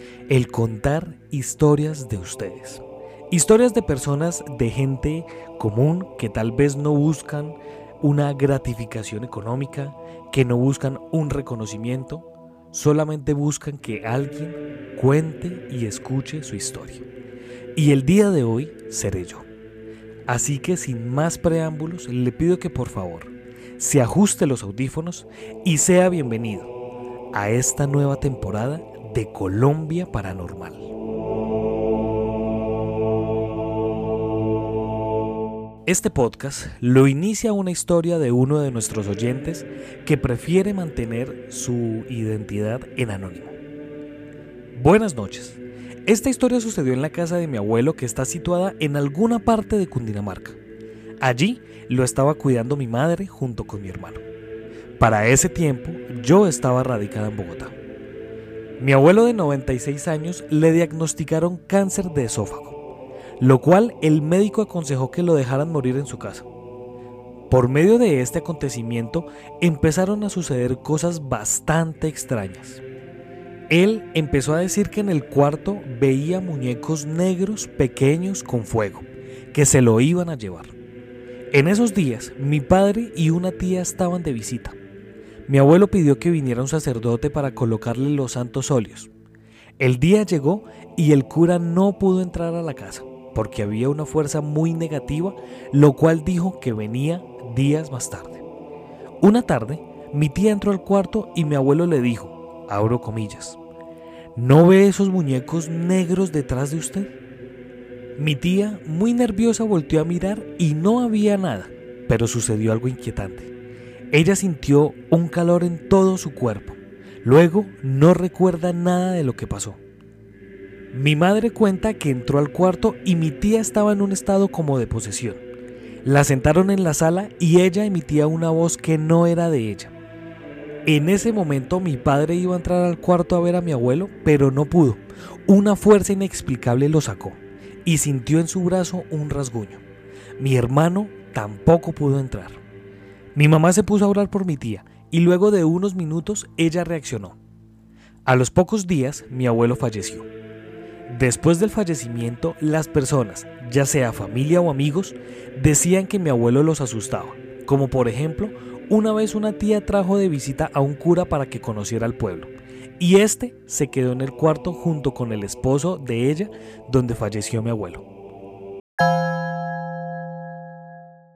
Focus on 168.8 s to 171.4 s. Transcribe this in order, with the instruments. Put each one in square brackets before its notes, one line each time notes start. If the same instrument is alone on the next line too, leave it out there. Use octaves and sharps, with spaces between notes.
[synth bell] E3 C5 F5 G#5 G#6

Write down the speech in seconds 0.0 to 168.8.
El contar historias de ustedes. Historias de personas, de gente común que tal vez no buscan una gratificación económica, que no buscan un reconocimiento, solamente buscan que alguien cuente y escuche su historia. Y el día de hoy seré yo. Así que sin más preámbulos, le pido que por favor se ajuste los audífonos y sea bienvenido a esta nueva temporada de Colombia Paranormal. Este podcast lo inicia una historia de uno de nuestros oyentes que prefiere mantener su identidad en anónimo. Buenas noches. Esta historia sucedió en la casa de mi abuelo que está situada en alguna parte de Cundinamarca. Allí lo estaba cuidando mi madre junto con mi hermano. Para ese tiempo yo estaba radicada en Bogotá. Mi abuelo de 96 años le diagnosticaron cáncer de esófago lo cual el médico aconsejó que lo dejaran morir en su casa. Por medio de este acontecimiento empezaron a suceder cosas bastante extrañas. Él empezó a decir que en el cuarto veía muñecos negros pequeños con fuego, que se lo iban a llevar. En esos días, mi padre y una tía estaban de visita. Mi abuelo pidió que viniera un sacerdote para colocarle los santos óleos. El día llegó y el cura no pudo entrar a la casa porque había una fuerza muy negativa, lo cual dijo que venía días más tarde. Una tarde, mi tía entró al cuarto y mi abuelo le dijo, abro comillas, ¿no ve esos muñecos negros detrás de usted? Mi tía, muy nerviosa, volteó a mirar y no había nada, pero sucedió algo inquietante. Ella sintió un calor en todo su cuerpo. Luego no recuerda nada de lo que pasó. Mi madre cuenta que entró al cuarto y mi tía estaba en un estado como de posesión. La sentaron en la sala y ella emitía una voz que no era de ella. En ese momento mi padre iba a entrar al cuarto a ver a mi abuelo, pero no pudo. Una fuerza inexplicable lo sacó y sintió en su brazo un rasguño. Mi hermano tampoco pudo entrar. Mi mamá se puso a orar por mi tía y luego de unos minutos ella reaccionó. A los pocos días mi abuelo falleció. Después del fallecimiento, las personas, ya sea familia o amigos, decían que mi abuelo los asustaba, como por ejemplo, una vez una tía trajo de visita a un cura para que conociera al pueblo, y este se quedó en el cuarto junto con el esposo de ella donde falleció mi abuelo.